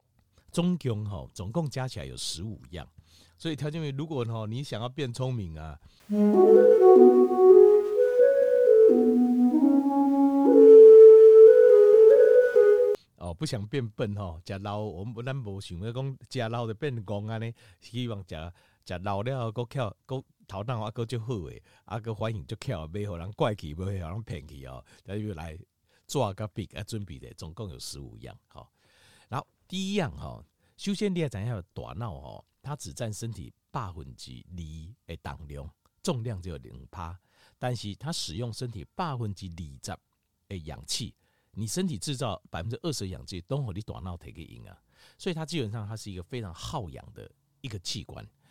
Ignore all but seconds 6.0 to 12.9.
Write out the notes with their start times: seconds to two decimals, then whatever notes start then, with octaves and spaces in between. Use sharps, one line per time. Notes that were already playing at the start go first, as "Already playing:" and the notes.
6.10 G#3
6.34 F#4
6.44 A4
6.56 B4
6.69 A4
6.79 F#4
6.96 B3
7.11 F#4
7.27 F#4
7.50 G#4
7.96 B4
8.20 C#5
8.43 B4
8.66 A4
8.89 B3
9.13 B3
9.36 B3
9.52 D#4
9.60 C#4
9.83 C#4
10.06 C#4
10.46 B4
10.53 A4
11.47 B4
11.69 G#4
11.93 A4
12.10 C#5
12.17 B4
12.39 B4
12.56 G#4